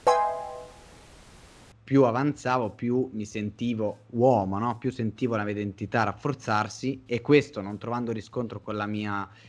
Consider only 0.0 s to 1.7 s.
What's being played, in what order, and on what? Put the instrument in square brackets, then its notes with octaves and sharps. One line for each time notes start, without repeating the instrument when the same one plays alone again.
[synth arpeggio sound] B4 D#5 E5 G5 G#5 C6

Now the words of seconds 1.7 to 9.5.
più avanzavo, più mi sentivo uomo, no? più sentivo la mia identità rafforzarsi e questo non trovando riscontro con la mia